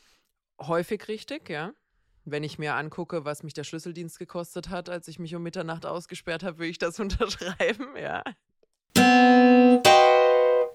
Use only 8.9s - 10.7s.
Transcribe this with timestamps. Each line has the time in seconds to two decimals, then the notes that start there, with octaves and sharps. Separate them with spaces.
8.96 B3 C4
9.85 F#4 B4 C5 D#5 F5 G5